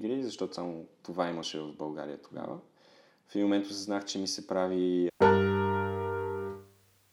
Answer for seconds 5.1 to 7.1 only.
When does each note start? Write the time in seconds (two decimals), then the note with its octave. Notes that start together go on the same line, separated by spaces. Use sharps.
5.21 G2 A#4 A5 F#6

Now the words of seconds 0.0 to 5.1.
игри, защото само това имаше в България тогава. В един момент осъзнах, че ми се прави,